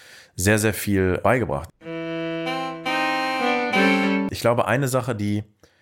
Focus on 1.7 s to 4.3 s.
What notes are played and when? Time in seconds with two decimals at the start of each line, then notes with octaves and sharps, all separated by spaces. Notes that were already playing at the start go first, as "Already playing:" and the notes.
1.84 E3
2.46 C4
2.86 C4 D#4
3.40 B3 D4
3.73 G3 C4 C#4 A4